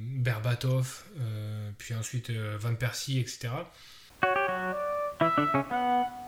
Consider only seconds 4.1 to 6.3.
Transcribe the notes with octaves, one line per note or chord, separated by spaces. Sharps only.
F#4 C#5
G4
F#3 F#4
D5
E3 E4 E5
D3 D4
C#3 C#4
B3 F#5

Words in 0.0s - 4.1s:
Berbatov, euh, puis ensuite euh, Van Persie, etc.